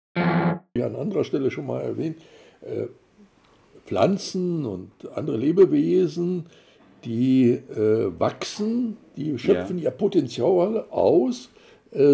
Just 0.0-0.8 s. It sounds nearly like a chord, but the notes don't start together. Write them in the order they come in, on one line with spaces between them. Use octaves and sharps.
F3 F#2 E3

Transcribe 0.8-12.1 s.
ich, an anderer Stelle schon mal erwähnt, äh, Pflanzen und andere Lebewesen die äh, wachsen, die schöpfen ja. ihr Potenzial aus, äh,